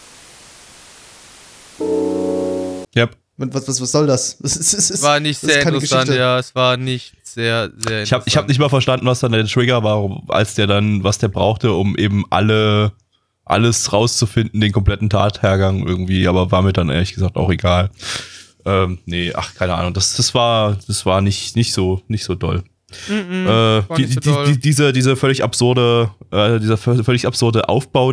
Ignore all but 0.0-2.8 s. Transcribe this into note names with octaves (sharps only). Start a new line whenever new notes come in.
F#2 D#4 A4